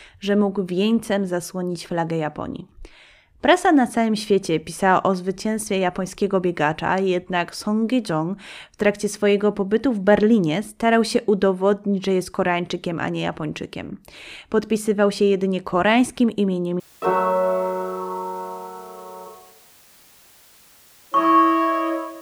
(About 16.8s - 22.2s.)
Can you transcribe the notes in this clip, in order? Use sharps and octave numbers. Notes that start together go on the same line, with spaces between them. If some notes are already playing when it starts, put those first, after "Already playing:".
F#3 A3 A#4 E5
E4 C#5 D#5 C#6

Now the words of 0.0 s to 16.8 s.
że mógł wieńcem zasłonić flagę Japonii. Prasa na całym świecie pisała o zwycięstwie japońskiego biegacza, jednak Song Gi-jong w trakcie swojego pobytu w Berlinie starał się udowodnić, że jest Koreańczykiem, a nie Japończykiem. Podpisywał się jedynie koreańskim imieniem